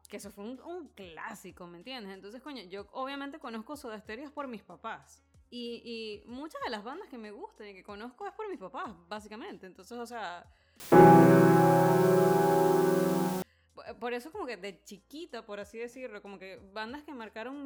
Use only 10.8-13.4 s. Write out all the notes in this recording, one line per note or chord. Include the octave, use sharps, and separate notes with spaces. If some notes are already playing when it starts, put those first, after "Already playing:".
C3 E3 F#3